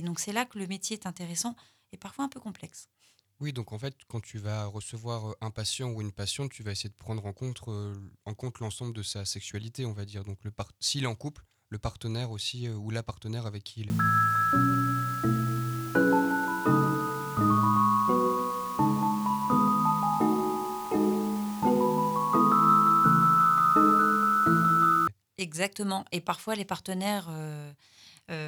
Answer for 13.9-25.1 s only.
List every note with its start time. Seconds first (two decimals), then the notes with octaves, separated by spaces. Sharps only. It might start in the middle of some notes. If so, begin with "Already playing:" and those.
Already playing: A2 E3 A3
13.99 E6 G#6
14.35 E6 G#6
14.53 B2 F#3 C#4
15.24 B2 A3 E4
15.95 F#3 C#4 E4 G#4 B4 F#6
16.13 A5
16.31 A5
16.48 B5
16.66 C#3 F#3 A3 D#4 A4 D#6
17.37 A2 G#3 D#4 D#6
17.50 C#6
17.63 B5
17.76 C#6
18.08 F#3 B3 F#4 B4
18.79 C#3 G#3 D#4 A5
19.03 A5
19.26 B5
19.50 D#3 G#3 B3 D#6
19.68 D#6
19.85 A5
20.03 G#5
20.20 A3 D#4 F#4
20.91 G#3 D#4 F#4 A4
21.62 D#3 G#3 B3 F#4 B4 A5
21.81 B5
21.98 B5
22.16 C#6
22.33 D#3 G#3 B3 E4 A4 D#6
22.52 E6
22.69 E6
22.87 E6
23.04 C#3 E3 A3 F#6
23.22 E6
23.40 D#6
23.58 D#6
23.76 G#3 D#4 A4 E6
23.99 F#6
24.23 E6
24.46 E3 A3 E4 F#6
24.65 E6
24.82 D#6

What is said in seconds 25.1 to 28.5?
est. Exactement. Et parfois, les partenaires euh,